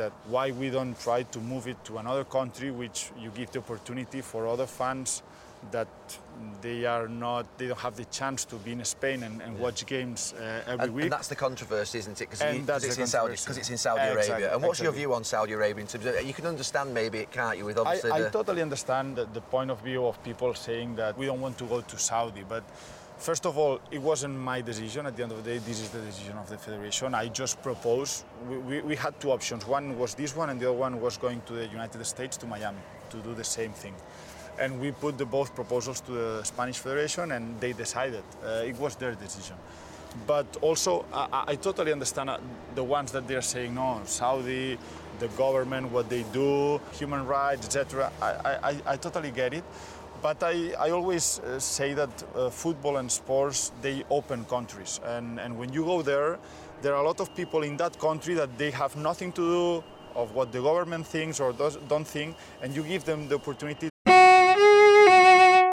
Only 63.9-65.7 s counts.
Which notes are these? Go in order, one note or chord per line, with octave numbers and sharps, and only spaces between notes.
F#4
G#4
F#4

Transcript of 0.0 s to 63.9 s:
that why we don't try to move it to another country, which you give the opportunity for other fans that they are not, they don't have the chance to be in Spain and, and watch games uh, every And, week. and that's the controversy, isn't it? Because it's, in Saudi, controversy. 'cause it's in Saudi Exactly, Arabia. And what's your view on Saudi Arabia? In terms of, you can understand maybe it can't you with I, obviously I the, totally understand the, the point of view of people saying that we don't want to go to Saudi, but first of all, it wasn't my decision. At the end of the day, this is the decision of the federation. I just proposed. We, we, we had two options. One was this one, and the other one was going to the United States to Miami to do the same thing. And we put the both proposals to the Spanish Federation, and they decided. Uh, it was their decision. But also, I, I- totally understand uh, the ones that they're saying, no, Saudi, the government, what they do, human rights, etc. I, I, I- I totally get it. But I, I always uh, say that uh, football and sports, they open countries. And, and when you go there, there are a lot of people in that country that they have nothing to do of what the government thinks or does, don't think, and you give them the opportunity